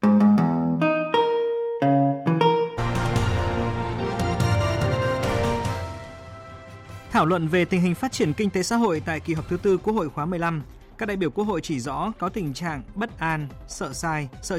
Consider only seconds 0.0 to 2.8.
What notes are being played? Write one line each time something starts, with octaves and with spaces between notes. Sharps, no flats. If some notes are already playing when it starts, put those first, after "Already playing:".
G#2
G#2
E2
D#4
A#4
C#3
E3
A#4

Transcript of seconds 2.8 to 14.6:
Thảo luận về tình hình phát triển kinh tế xã hội tại kỳ họp thứ tư Quốc hội khóa 15, các đại biểu Quốc hội chỉ rõ có tình trạng bất an, sợ sai, sợ